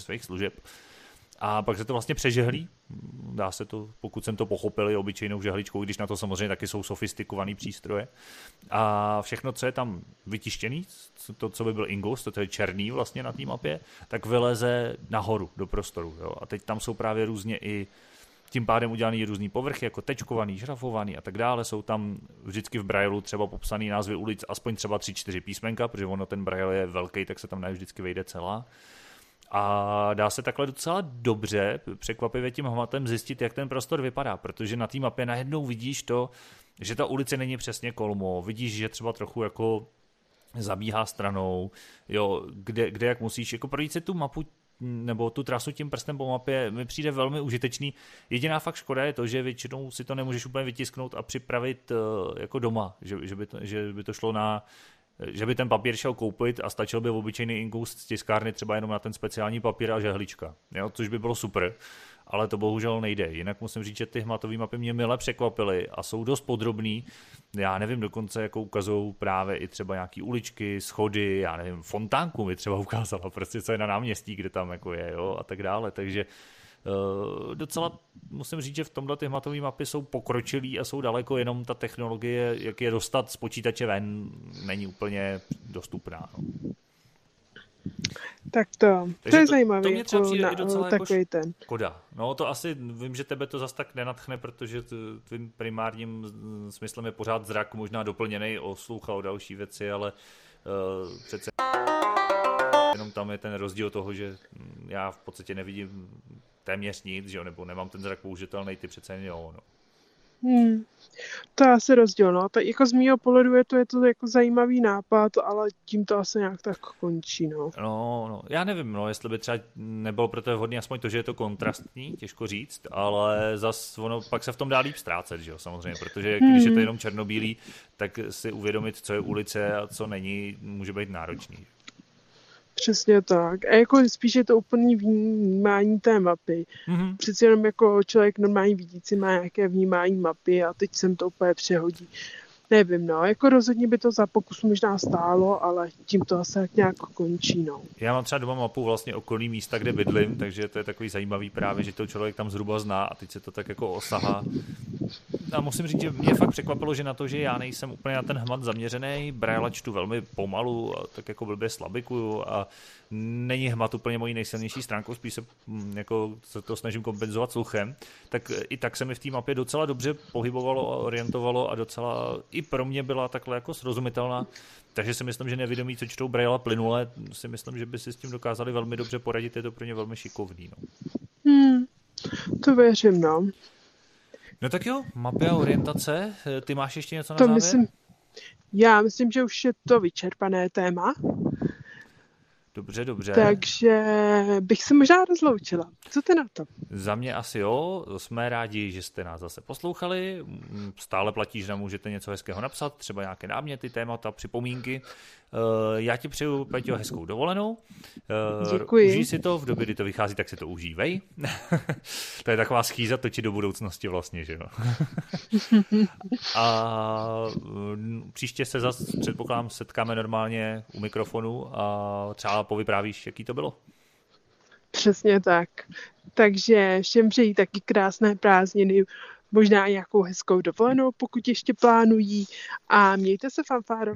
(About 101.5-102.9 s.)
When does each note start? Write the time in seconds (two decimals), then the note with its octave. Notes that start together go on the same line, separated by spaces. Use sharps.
101.59 C4
101.73 B2
101.87 D#4
102.02 G#3
102.16 G4
102.30 G3
102.44 C4
102.59 C3
102.73 D4